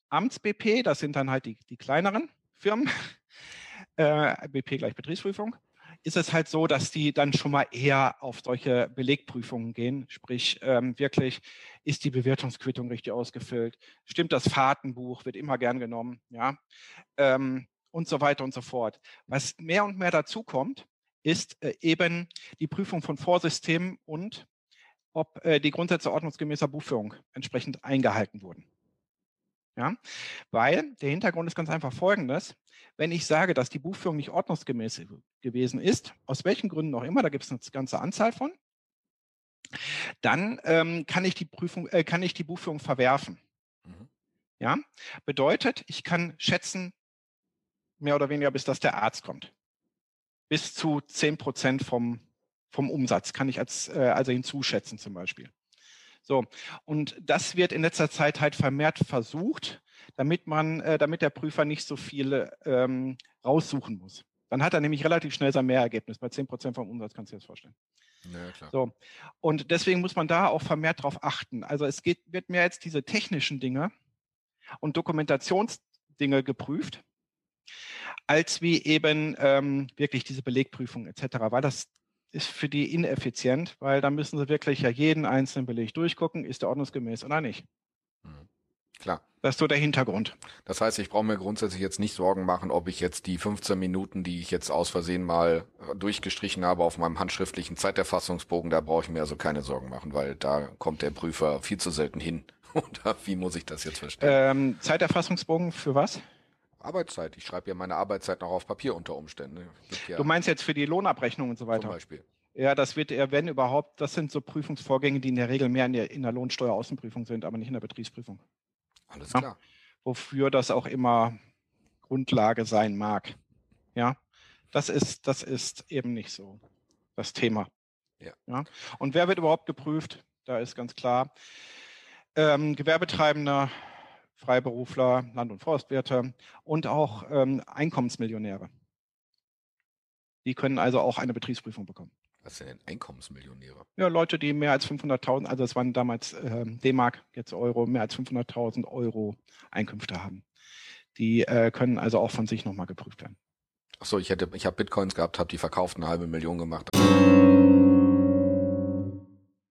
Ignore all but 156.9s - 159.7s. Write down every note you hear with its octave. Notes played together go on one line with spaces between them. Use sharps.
G2 F#3 C#4 C5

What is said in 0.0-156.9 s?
Amts-BP, das sind dann halt die, die kleineren Firmen, äh, BP gleich Betriebsprüfung, ist es halt so, dass die dann schon mal eher auf solche Belegprüfungen gehen. Sprich, ähm, wirklich, ist die Bewertungsquittung richtig ausgefüllt? Stimmt das Fahrtenbuch? Wird immer gern genommen, ja. Ähm, und so weiter und so fort. Was mehr und mehr dazu kommt, ist äh, eben die Prüfung von Vorsystemen und ob äh, die Grundsätze ordnungsgemäßer Buchführung entsprechend eingehalten wurden. Ja, weil der Hintergrund ist ganz einfach folgendes. Wenn ich sage, dass die Buchführung nicht ordnungsgemäß gewesen ist, aus welchen Gründen auch immer, da gibt es eine ganze Anzahl von, dann ähm, kann ich die Prüfung, äh, kann ich die Buchführung verwerfen. Mhm. Ja, bedeutet, ich kann schätzen, mehr oder weniger, bis dass der Arzt kommt. Bis zu zehn Prozent vom, vom Umsatz kann ich als, äh, also hinzuschätzen zum Beispiel. So, und das wird in letzter Zeit halt vermehrt versucht, damit man, äh, damit der Prüfer nicht so viele ähm, raussuchen muss. Dann hat er nämlich relativ schnell sein Mehrergebnis. Bei zehn Prozent vom Umsatz kannst du dir das vorstellen. Ja, klar. So. Und deswegen muss man da auch vermehrt drauf achten. Also es geht, wird mehr jetzt diese technischen Dinge und Dokumentationsdinge geprüft, als wie eben ähm, wirklich diese Belegprüfung etc., weil das ist für die ineffizient, weil da müssen sie wirklich ja jeden einzelnen Beleg durchgucken, ist der ordnungsgemäß oder nicht. Mhm. Klar. Das ist so der Hintergrund. Das heißt, ich brauche mir grundsätzlich jetzt nicht Sorgen machen, ob ich jetzt die 15 Minuten, die ich jetzt aus Versehen mal durchgestrichen habe auf meinem handschriftlichen Zeiterfassungsbogen, da brauche ich mir also keine Sorgen machen, weil da kommt der Prüfer viel zu selten hin. Oder wie muss ich das jetzt verstehen? Ähm, Zeiterfassungsbogen für was? Arbeitszeit. Ich schreibe ja meine Arbeitszeit noch auf Papier unter Umständen. Ja du meinst jetzt für die Lohnabrechnung und so weiter? Zum Beispiel. Ja, das wird eher, wenn überhaupt, das sind so Prüfungsvorgänge, die in der Regel mehr in der, in der Lohnsteueraußenprüfung sind, aber nicht in der Betriebsprüfung. Alles klar. Ja, wofür das auch immer Grundlage sein mag. Ja, das ist, das ist eben nicht so das Thema. Ja. ja. Und wer wird überhaupt geprüft? Da ist ganz klar, ähm, Gewerbetreibender, Freiberufler, Land- und Forstwirte und auch ähm, Einkommensmillionäre. Die können also auch eine Betriebsprüfung bekommen. Was sind denn Einkommensmillionäre? Ja, Leute, die mehr als 500.000, also es waren damals äh, D-Mark, jetzt Euro, mehr als 500.000 Euro Einkünfte haben. Die äh, können also auch von sich nochmal geprüft werden. Ach so, ich hätte, ich habe Bitcoins gehabt, habe die verkauft, eine halbe Million gemacht,